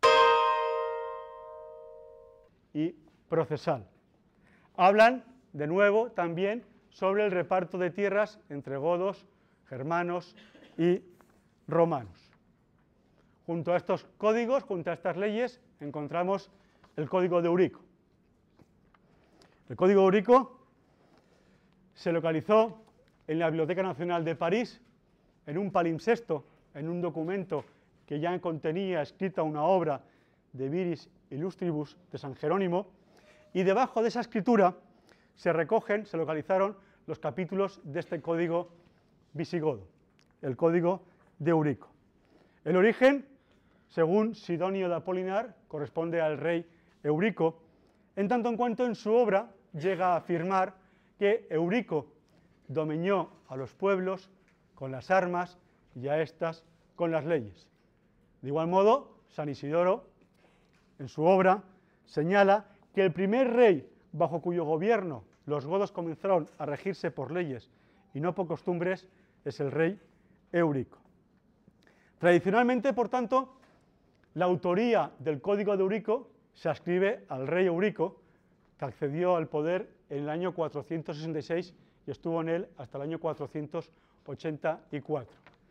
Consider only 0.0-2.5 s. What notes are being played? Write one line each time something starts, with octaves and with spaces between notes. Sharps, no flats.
A#4 C5 D#5